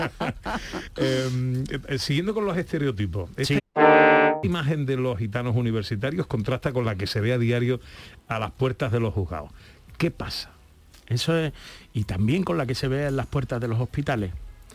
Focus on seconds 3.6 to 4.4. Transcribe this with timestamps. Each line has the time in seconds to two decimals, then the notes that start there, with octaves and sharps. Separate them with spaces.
3.77 D#2 D3 D#3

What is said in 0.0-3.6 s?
¿eh? Eh, eh, siguiendo con los estereotipos, esta Sí.